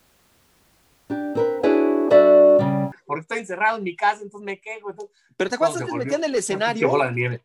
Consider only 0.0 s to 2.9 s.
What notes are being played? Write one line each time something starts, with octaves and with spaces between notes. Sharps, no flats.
D4 G4
C4 A#4 B4
D4 E4 F#4 G#4 B4 C#5
G3 D4 F#4 A4 D5 E5
C#3 G3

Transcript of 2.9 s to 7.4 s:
porque estoy encerrado en mi casa, entonces me quejo. Entonces, Pero te acuerdas que metían el escenario